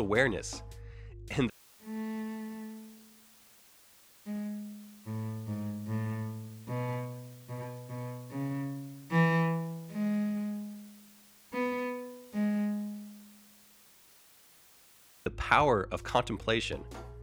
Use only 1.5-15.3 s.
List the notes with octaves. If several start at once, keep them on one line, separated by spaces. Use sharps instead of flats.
A3
G#3
A2
G#2
A2
B2
B2
B2
C#3
E3
G#3
B3
G#3